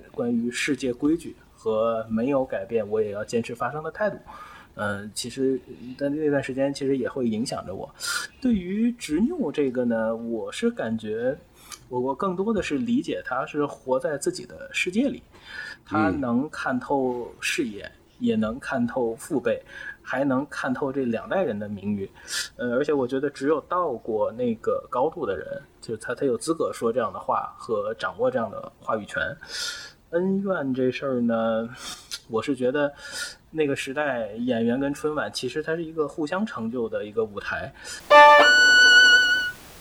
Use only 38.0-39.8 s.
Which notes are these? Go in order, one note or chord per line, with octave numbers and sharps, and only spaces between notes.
D5 A5
F#6